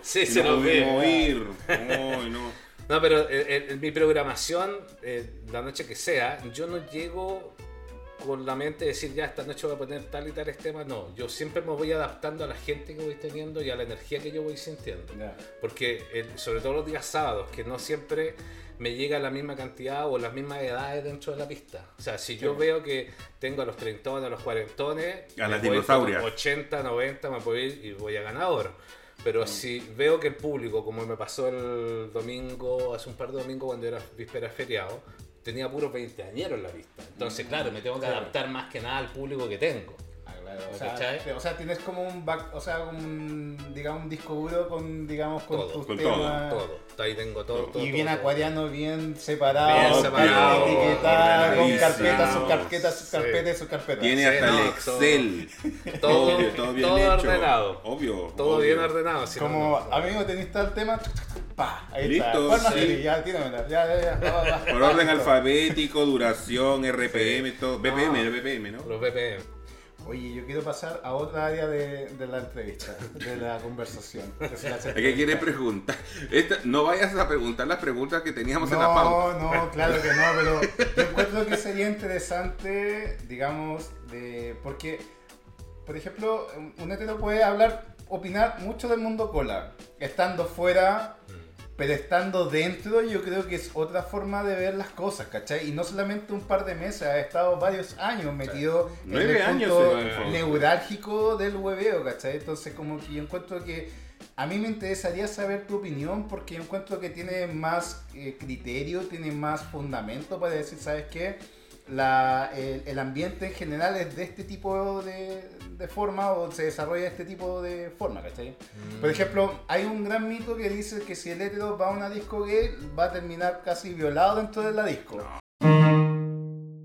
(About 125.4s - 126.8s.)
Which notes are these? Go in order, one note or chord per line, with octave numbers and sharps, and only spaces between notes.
D#3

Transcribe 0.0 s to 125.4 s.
Sí, se no los ve. pudimos ir. Ay, no. No, pero en, en mi programación, eh, la noche que sea, yo no llego con la mente de decir ya esta noche voy a poner tal y tales temas. No, yo siempre me voy adaptando a la gente que voy teniendo y a la energía que yo voy sintiendo. Ya. Porque eh, sobre todo los días sábados, que no siempre me llega la misma cantidad o las mismas edades dentro de la pista. O sea, si yo veo que tengo a los treintones, a los cuarentones, A las dinosaurias. con 80, 90, me puedo ir y voy a ganador. Pero si veo que el público, como me pasó el domingo, hace un par de domingos cuando era víspera feriado, tenía puros 20 añeros en la pista. Entonces, claro, me tengo que adaptar más que nada al público que tengo. Ah, claro. O sea, tienes como un back, o sea, un, digamos, un disco duro con, digamos, con Todo, tus con temas. Todo. Ahí tengo todo. Todo. todo Y bien todo. acuariano, bien separado, Bien bien separado, etiquetado, con carpetas, sus carpetas, sus Sí. carpetas, y sus carpetas. Tiene Sí, hasta no, el Excel. Todo- Obvio, todo bien todo hecho. ordenado. Obvio. Todo obvio. bien ordenado. si no, Como, no- amigo, tenés tal tema, pa, ahí Listo, está. ¿Cuál más sí. Ya, tíramela, ya, ya, ya. Por orden alfabético, duración, RPM, todo. BPM, Ah. BPM, ¿no? Los BPM. Oye, yo quiero pasar a otra área de, de la entrevista, de la conversación. hace- ¿Qué quieres preguntar? Esta- no vayas a preguntar las preguntas que teníamos en la pauta. No, no, claro que no, pero yo encuentro que sería interesante, digamos, de porque, por ejemplo, un hetero puede hablar, opinar mucho del mundo cola, estando fuera, pero estando dentro, yo creo que es otra forma de ver las cosas, ¿cachai? Y no solamente un par de meses, ha estado varios años metido en el años punto el neurálgico del hueveo, ¿cachai? Entonces, como que yo encuentro que a mí me interesaría saber tu opinión porque yo encuentro que tiene más eh, criterio, tiene más fundamento para decir, ¿sabes qué? La, el, el ambiente en general es de este tipo de, de forma o se desarrolla de este tipo de forma, ¿cachai? Por ejemplo, hay un gran mito que dice que si el hetero va a una disco gay va a terminar casi violado dentro de la disco.